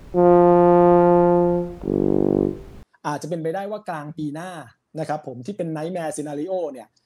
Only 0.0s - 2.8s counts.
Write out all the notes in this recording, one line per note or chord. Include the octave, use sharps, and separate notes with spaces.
F3
G1